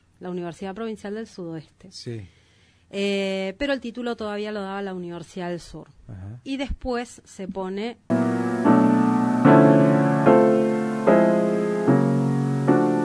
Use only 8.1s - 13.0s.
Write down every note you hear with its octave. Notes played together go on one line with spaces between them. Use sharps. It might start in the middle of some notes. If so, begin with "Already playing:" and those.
Already playing: A#2 F#3 B3 E4
B2 F#3 A3 D4
D3 F3 A3 C#4 E4
A3 C4 F4 A4
F3 G#3 C4 E4 G#4
C#3 F#3 A#3
F3 A3 D4 F#4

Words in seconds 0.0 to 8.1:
La Universidad Provincial del Sudoeste. Sí. Eh, pero el título todavía lo daba la Universidad del Sur. Y después se pone